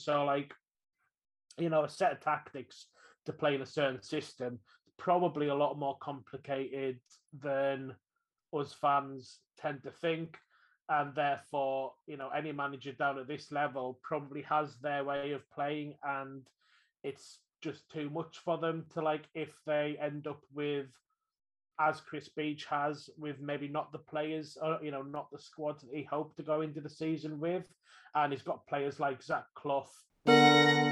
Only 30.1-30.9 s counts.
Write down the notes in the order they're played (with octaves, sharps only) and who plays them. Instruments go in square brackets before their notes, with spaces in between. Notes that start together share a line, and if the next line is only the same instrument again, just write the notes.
[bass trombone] D3 [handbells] B3 A#4 [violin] F#5 A#6